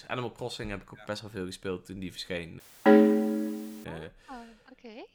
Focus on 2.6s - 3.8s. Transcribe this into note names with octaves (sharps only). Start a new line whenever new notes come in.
A3 C4 D#4 G#4 C#5